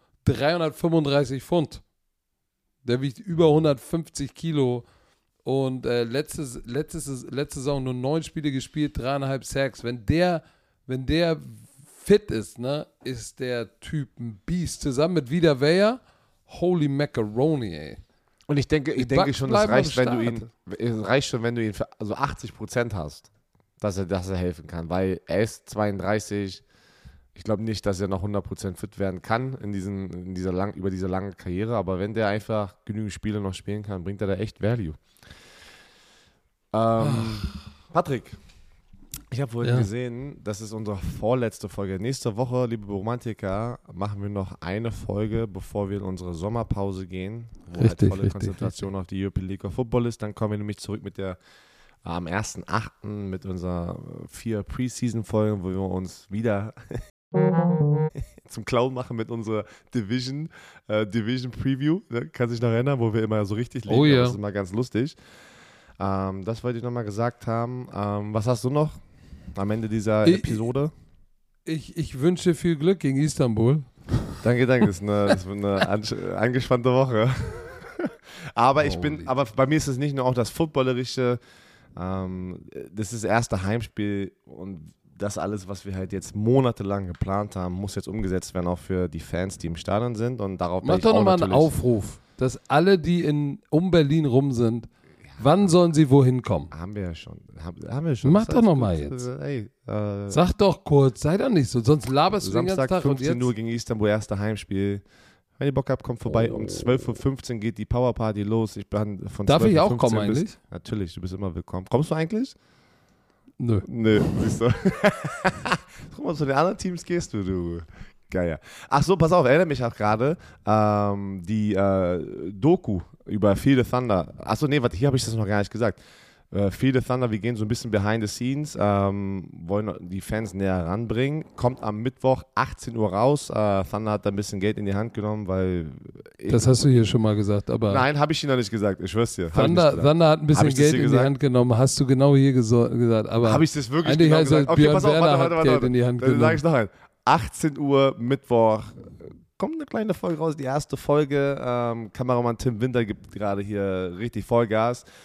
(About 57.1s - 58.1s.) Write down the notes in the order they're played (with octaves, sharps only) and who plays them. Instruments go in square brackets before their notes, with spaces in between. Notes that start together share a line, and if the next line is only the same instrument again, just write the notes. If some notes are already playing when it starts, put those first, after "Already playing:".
[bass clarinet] D#3 [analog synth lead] F#3
[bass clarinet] E3
[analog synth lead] F3
[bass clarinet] D#3
[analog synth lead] D3
[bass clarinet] D#3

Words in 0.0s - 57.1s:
335 Pfund. Der wiegt über 150 Kilo und äh, letztes, letztes, letzte Saison nur neun Spiele gespielt, dreieinhalb Sacks. Wenn der, wenn der fit ist, ne, ist der Typ ein Biest. Zusammen mit Vida Weyer, holy macaroni, ey. Und ich denke, ich denke schon, am reicht, wenn du ihn, es reicht schon, wenn du ihn für also 80 Prozent hast, dass er, dass er helfen kann, weil er ist 32. Ich glaube nicht, dass er noch 100 Prozent fit werden kann in diesen, in dieser lang, über diese lange Karriere, aber wenn der einfach genügend Spiele noch spielen kann, bringt er da echt Value. Ähm, Patrick, ich habe vorhin Ja. gesehen, das ist unsere vorletzte Folge. Nächste Woche, liebe Romantiker, machen wir noch eine Folge, bevor wir in unsere Sommerpause gehen, wo Richtig, halt volle richtig, Konzentration auf die European League of Football ist. Dann kommen wir nämlich zurück mit der am 1.8. mit unserer vier Preseason-Folgen, wo wir uns wieder